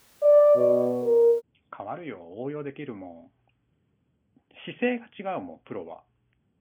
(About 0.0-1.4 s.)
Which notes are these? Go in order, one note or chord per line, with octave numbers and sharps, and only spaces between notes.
D5
B2
A#4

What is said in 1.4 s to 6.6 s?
変わるよ。応用できるもん。姿勢が違うもん、プロは。